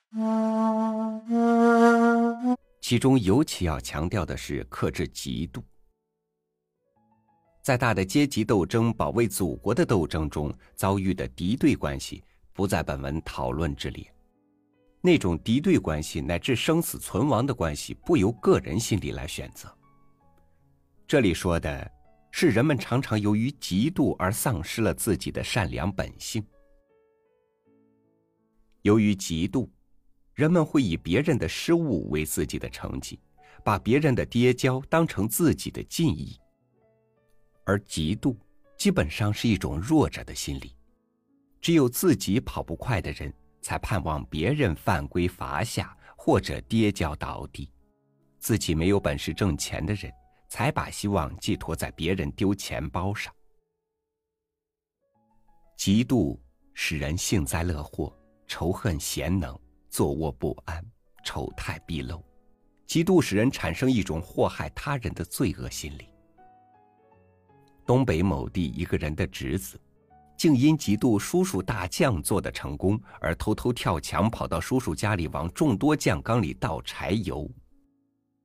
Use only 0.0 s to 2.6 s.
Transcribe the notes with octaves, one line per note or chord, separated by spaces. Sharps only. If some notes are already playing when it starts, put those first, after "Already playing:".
A3
A#3
B3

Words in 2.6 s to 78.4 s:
其中尤其要强调的是克制嫉妒。在大的阶级斗争、保卫祖国的斗争中遭遇的敌对关系，不在本文讨论之列。那种敌对关系乃至生死存亡的关系，不由个人心理来选择。这里说的。是人们常常由于嫉妒而丧失了自己的善良本性。由于嫉妒，人们会以别人的失误为自己的成绩，把别人的跌跤当成自己的进益。而嫉妒基本上是一种弱者的心理，只有自己跑不快的人，才盼望别人犯规罚下或者跌跤倒地；自己没有本事挣钱的人。才把希望寄托在别人丢钱包上。嫉妒使人幸灾乐祸，仇恨贤能，坐卧不安，丑态毕露。嫉妒使人产生一种祸害他人的罪恶心理。东北某地一个人的侄子，竟因嫉妒叔叔大酱做的成功，而偷偷跳墙跑到叔叔家里，往众多酱缸里倒柴油。